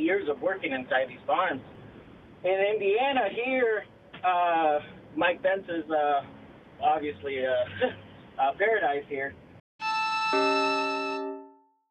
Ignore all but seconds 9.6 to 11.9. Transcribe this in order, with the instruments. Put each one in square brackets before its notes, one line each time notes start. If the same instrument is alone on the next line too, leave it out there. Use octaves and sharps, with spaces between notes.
[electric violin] A5 E6
[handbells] C#4 G4 D#5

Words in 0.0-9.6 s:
years of working inside these farms. In Indiana, here, uh, Mike Pence is uh, obviously a, a paradise here.